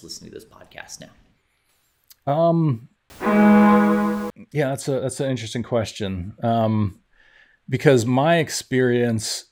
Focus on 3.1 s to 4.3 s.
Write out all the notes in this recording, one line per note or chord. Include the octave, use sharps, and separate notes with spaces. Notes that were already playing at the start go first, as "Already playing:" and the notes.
E3 G#3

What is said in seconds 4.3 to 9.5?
yeah, that's a that's an interesting question. Um, because my experience